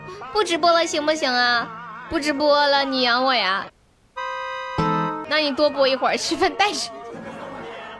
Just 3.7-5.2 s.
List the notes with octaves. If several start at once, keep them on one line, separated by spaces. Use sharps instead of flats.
C5 B5 D#6
E3 G#3 B3 D#4 A4